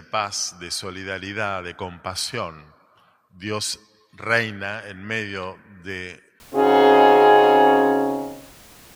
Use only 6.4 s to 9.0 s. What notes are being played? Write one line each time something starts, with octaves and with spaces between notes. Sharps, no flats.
C#3 C4 C#4 D#4 F#4 G#4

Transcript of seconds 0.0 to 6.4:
paz, de solidaridad, de compasión. Dios reina en medio de